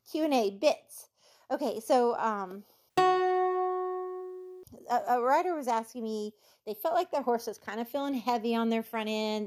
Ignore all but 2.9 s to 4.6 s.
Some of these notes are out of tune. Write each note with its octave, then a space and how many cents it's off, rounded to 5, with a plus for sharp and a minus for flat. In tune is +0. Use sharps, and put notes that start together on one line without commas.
F#4 -10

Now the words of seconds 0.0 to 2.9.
Q&A bits. Okay, so um,